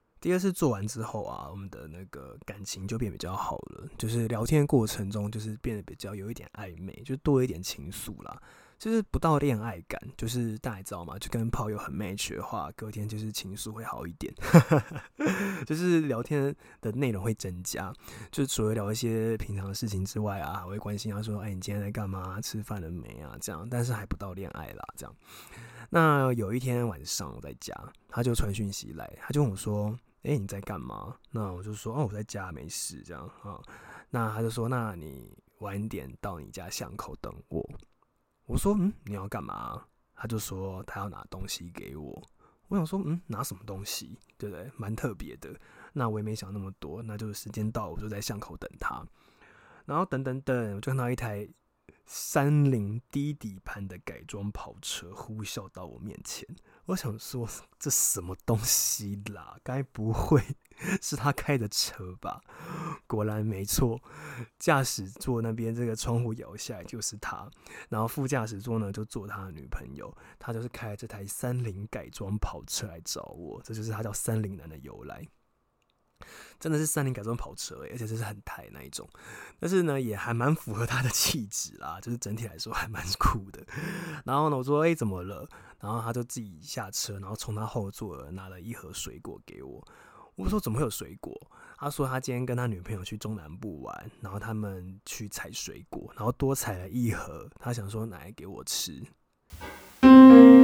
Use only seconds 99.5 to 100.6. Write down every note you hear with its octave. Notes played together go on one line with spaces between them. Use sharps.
C4
A#3